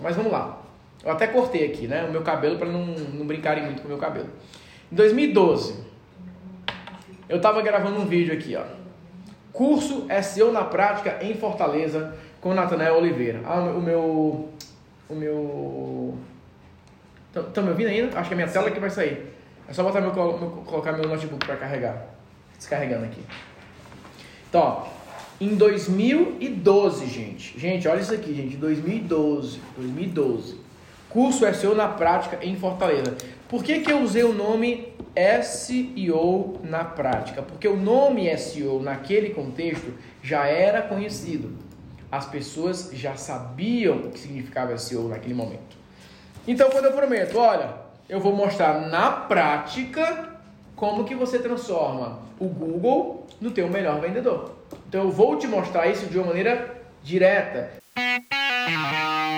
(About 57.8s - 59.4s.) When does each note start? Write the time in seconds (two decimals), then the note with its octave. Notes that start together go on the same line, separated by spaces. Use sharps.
57.98 B3
58.32 C#4
58.49 B3
58.67 E3
58.75 D#3
58.84 C#3
58.92 D#3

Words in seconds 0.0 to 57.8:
mas vamos lá. Eu até cortei aqui, né? O meu cabelo para não, não brincarem muito com o meu cabelo. Em 2012, eu tava gravando um vídeo aqui, ó. Curso SEO na prática em Fortaleza com Natanael Oliveira. Ah, o meu. O meu. Estão me ouvindo ainda? Acho que é minha tela que vai sair. É só botar meu, meu colocar meu notebook para carregar. Descarregando aqui. Então, ó, em 2012, gente. Gente, olha isso aqui, gente. 2012. 2012. Curso SEO na prática em Fortaleza. Por que, que eu usei o nome SEO na prática? Porque o nome SEO naquele contexto já era conhecido. As pessoas já sabiam o que significava SEO naquele momento. Então, quando eu prometo, olha, eu vou mostrar na prática como que você transforma o Google no teu melhor vendedor. Então, eu vou te mostrar isso de uma maneira direta,